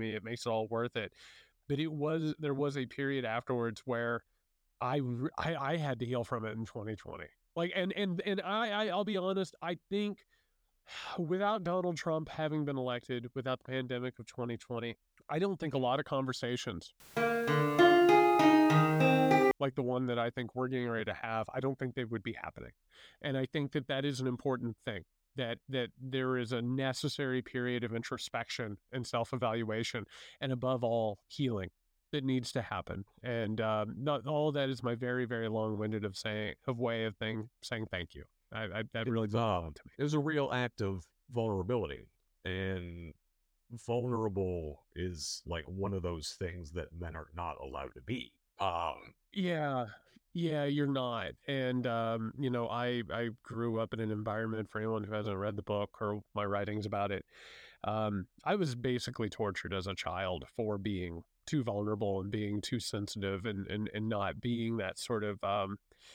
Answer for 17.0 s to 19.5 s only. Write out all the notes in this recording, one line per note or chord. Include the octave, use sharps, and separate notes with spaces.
A#3
D3
F4
G#4
D#4
D#3
C4
G4